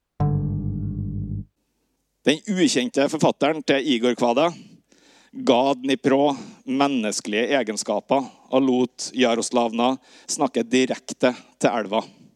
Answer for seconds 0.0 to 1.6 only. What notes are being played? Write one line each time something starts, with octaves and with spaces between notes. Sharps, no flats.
G#1 G2 D3